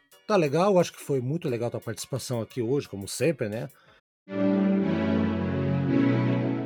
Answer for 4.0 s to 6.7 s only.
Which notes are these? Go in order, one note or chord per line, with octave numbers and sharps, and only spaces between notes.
A2 G3 D4
F#2 E3 A3 C#4 E4
F#2 C#3 F#3
B2 F#3 A3 C#4 E4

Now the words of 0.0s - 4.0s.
Tá legal, acho que foi muito legal a tua participação aqui hoje, como sempre, né?